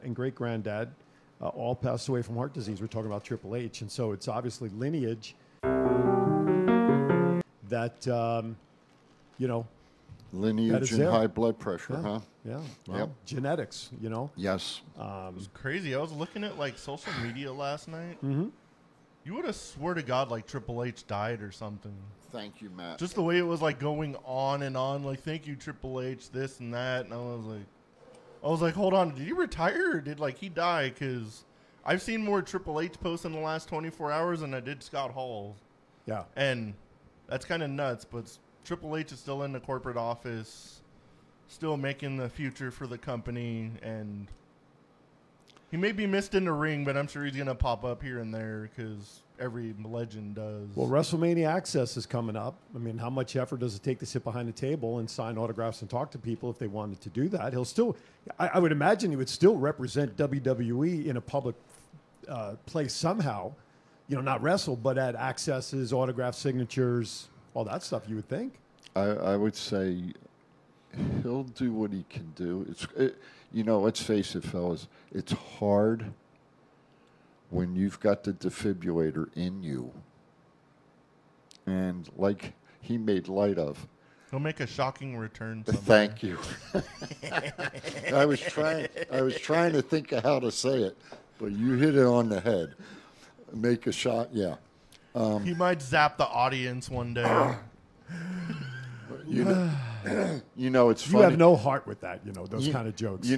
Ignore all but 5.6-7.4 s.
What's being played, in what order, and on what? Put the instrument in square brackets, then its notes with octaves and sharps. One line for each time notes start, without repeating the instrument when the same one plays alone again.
[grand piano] C2
B2
G3
D#3
F#3
A#3
C#3
F3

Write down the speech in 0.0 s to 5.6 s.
and great granddad uh, all passed away from heart disease. We're talking about Triple H. And so it's obviously lineage